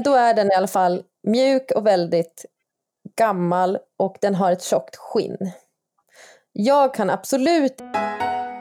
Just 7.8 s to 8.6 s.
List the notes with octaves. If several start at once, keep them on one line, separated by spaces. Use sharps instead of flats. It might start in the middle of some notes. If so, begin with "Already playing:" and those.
Already playing: B3
G#3 E5 G#5
B3 F#5 A#5